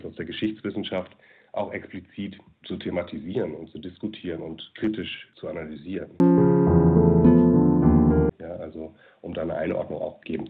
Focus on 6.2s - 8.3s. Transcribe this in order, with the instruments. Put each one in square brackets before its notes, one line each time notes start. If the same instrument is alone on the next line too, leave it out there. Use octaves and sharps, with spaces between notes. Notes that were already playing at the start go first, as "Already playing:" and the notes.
Already playing: [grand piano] F3 [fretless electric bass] C#4
[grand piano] C#3
E2
A3
[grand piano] F3 [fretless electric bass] B3
[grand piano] D3
D#2
A#3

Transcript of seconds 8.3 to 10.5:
Ja, also um da eine Einordnung auch geben